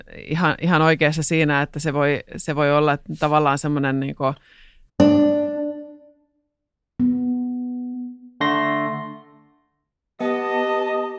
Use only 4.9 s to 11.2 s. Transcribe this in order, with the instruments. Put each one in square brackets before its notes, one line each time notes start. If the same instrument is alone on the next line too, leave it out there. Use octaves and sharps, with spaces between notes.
[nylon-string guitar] D4
[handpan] B3
[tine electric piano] D3 A3 C6 A#6
[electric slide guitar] B3 [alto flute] G4 [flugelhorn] D#5 [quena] A5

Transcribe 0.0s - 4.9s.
ihan, ihan oikeassa siinä, että se voi, se voi olla tavallaan semmoinen niin kuin,